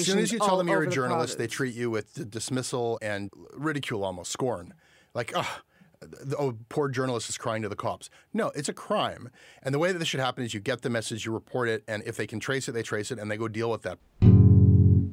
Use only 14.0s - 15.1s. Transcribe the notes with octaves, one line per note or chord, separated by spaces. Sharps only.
F#2 A2 C#3